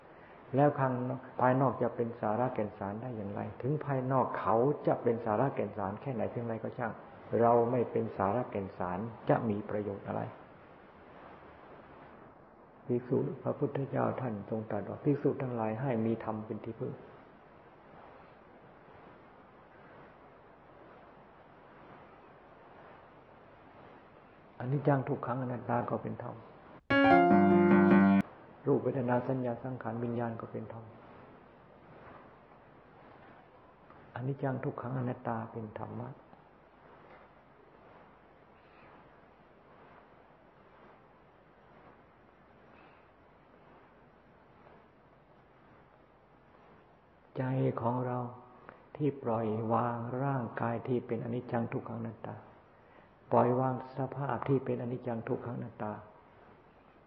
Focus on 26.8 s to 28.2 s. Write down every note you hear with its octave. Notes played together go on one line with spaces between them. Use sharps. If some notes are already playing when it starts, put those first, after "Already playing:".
C#4
G5
F3 F5
G2
F3
G2
G2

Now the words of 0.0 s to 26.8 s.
แล้วข้างภายนอกจะเป็นสาระแก่นสารได้อย่างไร ถึงภายนอกเขาจะเป็นสาระแก่นสารแค่ไหนเพียงไรก็ช่างเราไม่เป็นสาระแก่นสารจะมีประโยชน์อะไรภิกษุพระพุทธเจ้าท่านทรงตรัสว่าภิกษุทั้งหลายให้มีธรรมเป็นที่พึ่งนนี้จังทุกครั้งอนัตตาก็เป็นธรรม